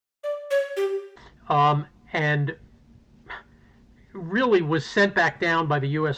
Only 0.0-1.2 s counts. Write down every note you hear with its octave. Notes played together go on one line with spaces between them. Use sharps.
D5
C#5
G4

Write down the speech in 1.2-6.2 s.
um, and really was sent back down by the U.S.